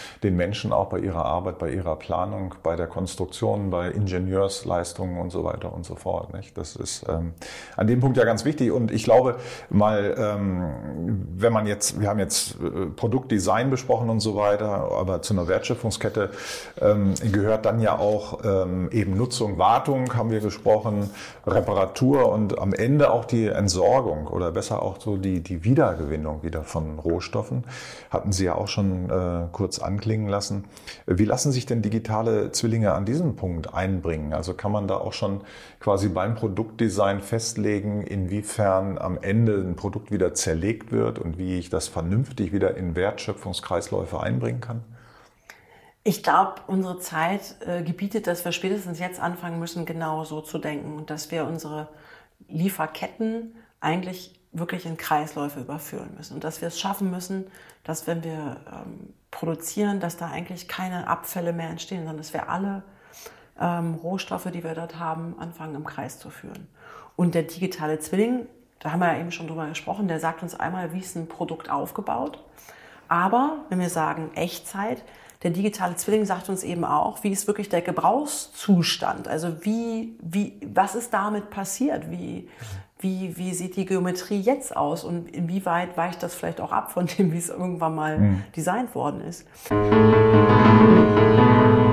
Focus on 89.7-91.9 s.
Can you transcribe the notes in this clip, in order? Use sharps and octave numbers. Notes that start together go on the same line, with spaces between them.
G#2 G#3
A2 A3
A2 A3
G#2 G#3
B2 B3
G#3
A2 A3
A2 A3
F#3
G#2 G#3
A2 A3
B2 B3
G#3
A2 A3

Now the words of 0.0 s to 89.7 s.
den Menschen auch bei ihrer Arbeit, bei ihrer Planung, bei der Konstruktion, bei Ingenieursleistungen und so weiter und so fort. Nicht? Das ist ähm, an dem Punkt ja ganz wichtig. Und ich glaube mal, ähm, wenn man jetzt, wir haben jetzt äh, Produktdesign besprochen und so weiter, aber zu einer Wertschöpfungskette ähm, gehört dann ja auch ähm, eben Nutzung, Wartung, haben wir gesprochen, Reparatur und am Ende auch die Entsorgung oder besser auch so die, die Wiedergewinnung wieder von Rohstoffen. Hatten Sie ja auch schon äh, kurz anklingen lassen. Wie lassen sich denn digitale Zwillinge an diesem Punkt einbringen? Also kann man da auch schon quasi beim Produktdesign festlegen, inwiefern am Ende ein Produkt wieder zerlegt wird und wie ich das vernünftig wieder in Wertschöpfungskreisläufe einbringen kann? Ich glaube, unsere Zeit äh, gebietet, dass wir spätestens jetzt anfangen müssen, genau so zu denken und dass wir unsere Lieferketten eigentlich wirklich in Kreisläufe überführen müssen und dass wir es schaffen müssen, dass wenn wir ähm, produzieren, dass da eigentlich keine Abfälle mehr entstehen, sondern dass wir alle ähm, Rohstoffe, die wir dort haben, anfangen im Kreis zu führen. Und der digitale Zwilling, da haben wir ja eben schon drüber gesprochen, der sagt uns einmal, wie ist ein Produkt aufgebaut, Aber wenn wir sagen Echtzeit, der digitale Zwilling sagt uns eben auch, wie ist wirklich der Gebrauchszustand? Also wie, wie, was ist damit passiert? Wie, wie, wie sieht die Geometrie jetzt aus und inwieweit weicht das vielleicht auch ab von dem, wie es irgendwann mal mhm. designt worden ist.